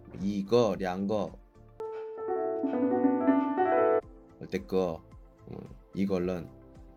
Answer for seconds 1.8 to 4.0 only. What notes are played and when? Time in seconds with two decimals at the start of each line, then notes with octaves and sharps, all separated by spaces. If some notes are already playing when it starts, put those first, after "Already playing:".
Already playing: A4
2.18 A4
2.28 F#4
2.35 E4
2.55 E4
2.63 D4
2.73 B3
2.82 D4
2.91 F#4
3.04 D4
3.20 E4
3.27 D4
3.57 F#4
3.65 E4
3.72 B4
3.77 A4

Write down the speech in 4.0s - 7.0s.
这个，嗯，一个人。